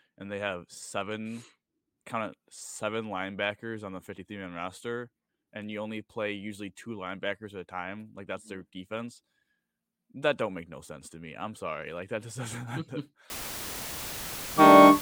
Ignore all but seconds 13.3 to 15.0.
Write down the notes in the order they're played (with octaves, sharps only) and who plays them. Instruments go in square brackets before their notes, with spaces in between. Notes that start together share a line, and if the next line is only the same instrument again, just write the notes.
[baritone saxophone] D#3 [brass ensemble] G3 A3 D4 [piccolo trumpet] C#6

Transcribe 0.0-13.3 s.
and they have seven, count it, seven linebackers on the fifty-three man roster, and you only play usually two linebackers at a time, like that's their defense. That don't make no sense to me. I'm sorry. Like that just doesn't.